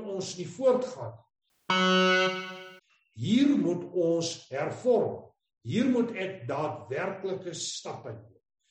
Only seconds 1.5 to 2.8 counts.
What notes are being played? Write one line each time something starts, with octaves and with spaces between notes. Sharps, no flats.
F#3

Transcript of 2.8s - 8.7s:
Hier moet ons hervorm. Hier moet ek daadwerklike stappe neem.